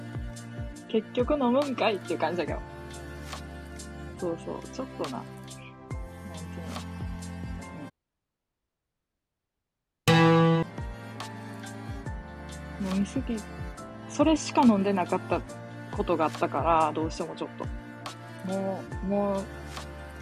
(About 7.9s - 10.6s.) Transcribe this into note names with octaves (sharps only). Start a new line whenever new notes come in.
E3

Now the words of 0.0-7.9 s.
結局飲むんかいっていう感じだけど。そうそう、ちょっとな。なんていう